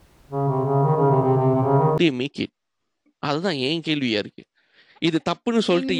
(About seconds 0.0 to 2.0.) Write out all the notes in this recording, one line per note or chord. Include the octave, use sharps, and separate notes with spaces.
C#3
C3
C#3
D#3
C#3
C3
C3
C3
C3
C#3
D#3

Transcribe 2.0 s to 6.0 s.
they make it அதுதான் என் கேள்வியா இருக்கு. இது தப்புன்னு சொல்லிட்டு.